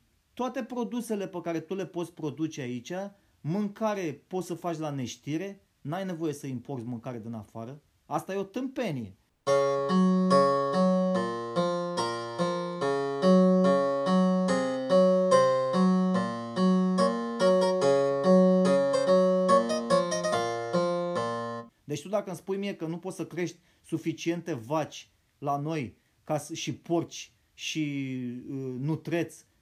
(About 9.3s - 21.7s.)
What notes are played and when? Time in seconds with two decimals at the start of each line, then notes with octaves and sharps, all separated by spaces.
9.47 C#3 F5
9.89 F#3
10.31 C#3 C#5
10.73 F#3
11.15 A#2
11.56 F3
11.97 A#2 A#4
12.39 F3
12.81 C#3
13.22 F#3
13.64 C#3
14.06 F#3
14.48 C3 G#4
14.90 F#3
15.31 C3 C5
15.73 F#3
16.15 A#2
16.56 F#3
16.98 A#2 C#5
17.40 F#3 A#4
17.61 A#4
17.82 C#3 G#4
18.24 F#3
18.65 C#3 G#4
18.93 C5
19.07 F#3
19.49 A#2 C#5
19.69 D#5
19.90 F3 C#5
20.11 D#5
20.24 D#5
20.32 A#2 F5
20.73 F3
21.16 A#2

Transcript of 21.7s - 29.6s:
Deci tu dacă îmi spui mie că nu poți să crești suficiente vaci la noi ca să, și porci și uh, nutreți